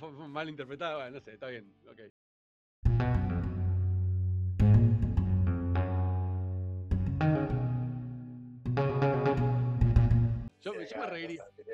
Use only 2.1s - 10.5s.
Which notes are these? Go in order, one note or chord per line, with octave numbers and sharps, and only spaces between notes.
A#2
B2
F#2
F2
F#2
G#2
A#2
F2
F#2
F2
F#2
F#2
C#3
D#3
C#3
B2
B2
C#3
B2
C#3
B2
C#3
B2
A#2
A#2
A#2